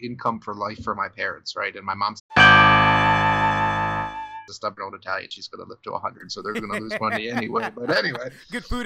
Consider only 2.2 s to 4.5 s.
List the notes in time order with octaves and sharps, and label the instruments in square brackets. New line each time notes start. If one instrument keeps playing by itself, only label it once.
[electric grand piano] G#1 [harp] F#5 D6 G6 [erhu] A5 [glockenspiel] G#6 D7 F#7